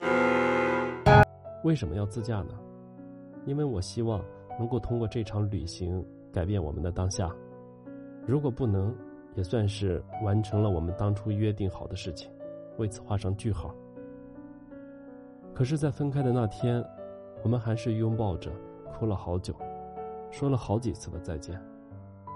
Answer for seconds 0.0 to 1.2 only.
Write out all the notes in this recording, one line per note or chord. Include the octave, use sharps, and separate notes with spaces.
E2 B2 F3
F#1 C#2 A2 G#3 G5 G#5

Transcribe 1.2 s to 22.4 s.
为什么要自驾呢？因为我希望能够通过这场旅行改变我们的当下。如果不能，也算是完成了我们当初约定好的事情，为此画上句号。可是，在分开的那天，我们还是拥抱着，哭了好久，说了好几次的再见。